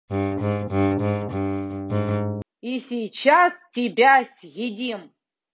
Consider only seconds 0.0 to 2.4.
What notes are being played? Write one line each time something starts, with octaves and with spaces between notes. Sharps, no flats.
G2
G#2
G2
G#2
G2
G#2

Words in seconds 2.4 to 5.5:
и сейчас тебя съедим.